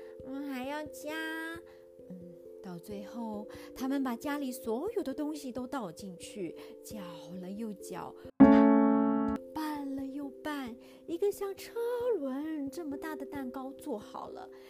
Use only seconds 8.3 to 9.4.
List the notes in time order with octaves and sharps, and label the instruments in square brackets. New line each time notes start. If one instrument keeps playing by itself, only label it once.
[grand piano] A3 C#4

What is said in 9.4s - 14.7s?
拌了又拌，一个像车轮这么大的蛋糕做好了。